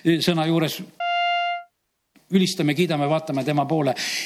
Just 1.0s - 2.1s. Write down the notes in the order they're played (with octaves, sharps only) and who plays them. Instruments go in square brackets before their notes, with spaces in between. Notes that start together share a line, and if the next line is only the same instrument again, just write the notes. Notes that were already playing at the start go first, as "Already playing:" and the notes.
Already playing: [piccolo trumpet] F5